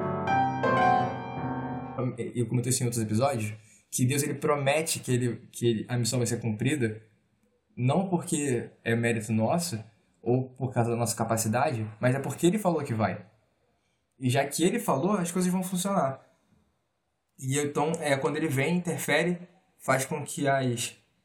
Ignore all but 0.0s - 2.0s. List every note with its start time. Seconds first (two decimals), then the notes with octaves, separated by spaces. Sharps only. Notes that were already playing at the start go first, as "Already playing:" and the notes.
Already playing: G1 G2 D3 F#3 A3
0.26 C2 G5
0.63 B2 F#3 A3 C5
0.77 F#5
0.81 G5
0.99 E1
1.36 E2 C3
1.71 E2